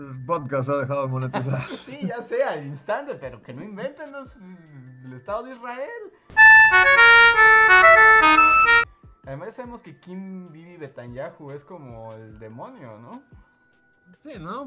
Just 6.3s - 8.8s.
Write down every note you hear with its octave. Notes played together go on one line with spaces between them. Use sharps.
A5
F#4
C#5
A#4
A4
F#4
E5
A4
D#4
E6
A#4